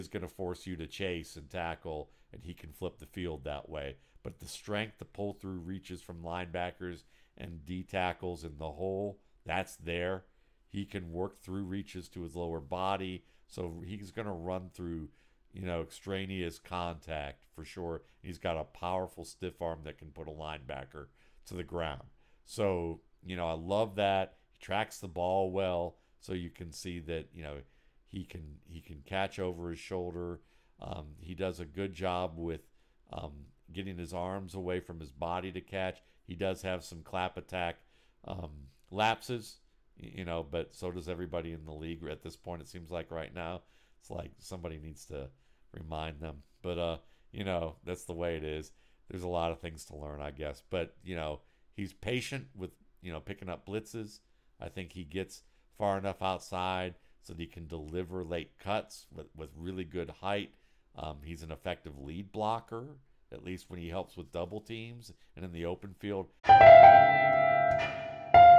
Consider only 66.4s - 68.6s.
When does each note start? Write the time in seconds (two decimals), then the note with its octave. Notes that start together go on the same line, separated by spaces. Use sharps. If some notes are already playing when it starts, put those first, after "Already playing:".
66.49 G5
66.61 E5
66.66 F5
66.83 G5
68.34 F5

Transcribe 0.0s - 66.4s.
is going to force you to chase and tackle, and he can flip the field that way. But the strength to pull through reaches from linebackers and D tackles in the hole, that's there. He can work through reaches to his lower body, so he's going to run through, you know, extraneous contact for sure. He's got a powerful stiff arm that can put a linebacker to the ground. So, you know, I love that. He tracks the ball well, so you can see that, you know, he can he can catch over his shoulder. Um, he does a good job with um, getting his arms away from his body to catch. He does have some clap attack um, lapses, you know, but so does everybody in the league at this point. It seems like right now, it's like somebody needs to remind them. But uh, you know, that's the way it is. There's a lot of things to learn, I guess. But you know, he's patient with you know picking up blitzes. I think he gets far enough outside so that he can deliver late cuts with, with really good height. Um, he's an effective lead blocker, at least when he helps with double teams and in the open field.